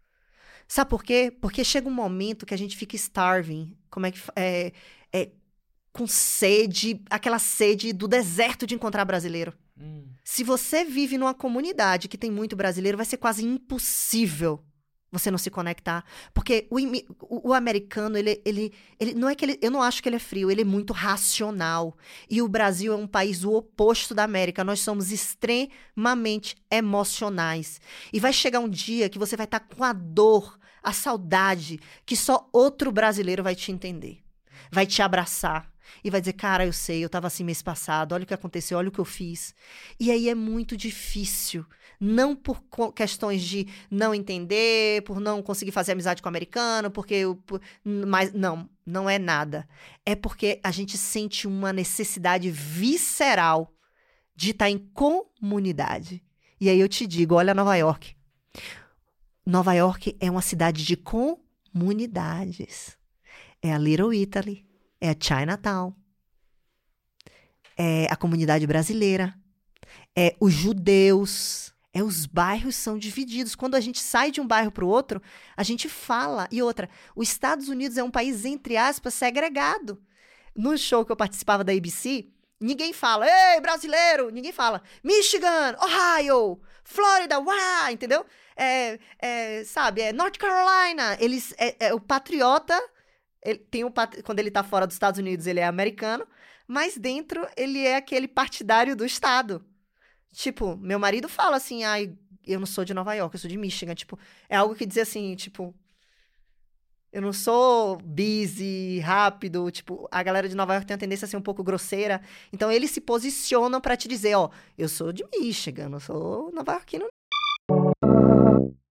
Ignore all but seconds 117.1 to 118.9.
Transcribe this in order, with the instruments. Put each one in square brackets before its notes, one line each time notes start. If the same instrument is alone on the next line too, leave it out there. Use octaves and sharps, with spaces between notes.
[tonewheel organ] D6
D3 F#3
[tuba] C2 [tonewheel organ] A3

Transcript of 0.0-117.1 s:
Sabe por quê? Porque chega um momento que a gente fica starving. Como é que. É, é, com sede, aquela sede do deserto de encontrar brasileiro. Hum. Se você vive numa comunidade que tem muito brasileiro, vai ser quase impossível você não se conectar. Porque o, o- o americano, ele, ele, ele. Não é que ele. Eu não acho que ele é frio, ele é muito racional. E o Brasil é um país o oposto da América. Nós somos extremamente emocionais. E vai chegar um dia que você vai estar com a dor, a saudade, que só outro brasileiro vai te entender. Vai te abraçar. E vai dizer, cara, eu sei, eu tava assim mês passado, olha o que aconteceu, olha o que eu fiz. E aí é muito difícil. Não por questões de não entender, por não conseguir fazer amizade com o americano, porque eu. Mas não, não é nada. É porque a gente sente uma necessidade visceral de estar em comunidade. E aí eu te digo, olha Nova York. Nova York é uma cidade de comunidades. É a Little Italy, é a Chinatown, é a comunidade brasileira, é os judeus, é os bairros são divididos. Quando a gente sai de um bairro para o outro, a gente fala. E outra, os Estados Unidos é um país, entre aspas, segregado. No show que eu participava da ABC, ninguém fala, ei, brasileiro! Ninguém fala, Michigan, Ohio, Flórida, uau, entendeu? É, é, sabe, é North Carolina. Eles, é, é o patriota, ele tem um, quando ele tá fora dos Estados Unidos, ele é americano, mas dentro ele é aquele partidário do Estado. Tipo, meu marido fala assim, ai, eu não sou de Nova York, eu sou de Michigan. Tipo, é algo que diz assim, tipo, eu não sou busy, rápido. Tipo, a galera de Nova York tem a tendência a ser um pouco grosseira. Então, eles se posicionam pra te dizer, ó, eu sou de Michigan, não sou nova-iorquino